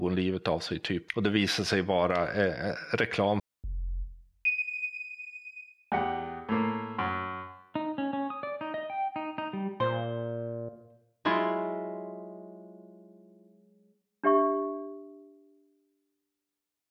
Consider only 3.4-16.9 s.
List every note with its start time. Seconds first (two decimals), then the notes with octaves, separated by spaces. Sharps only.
3.64 F1
4.45 D#7
5.92 E2 G4 F#5
6.49 A2 A#3
6.99 F#2
7.75 D#4
7.98 C#4
8.13 C#4
8.30 D#6
8.43 D5
8.61 D#4
8.74 D#5
8.90 G5
9.16 D#4
9.38 D#4
9.53 G3
9.80 A#2 C5
11.25 F#3 G#3 E4 F4
14.24 D4 G4 E5 C#6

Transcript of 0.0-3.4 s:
hon livet av sig typ. Och det visade sig vara uh, reklam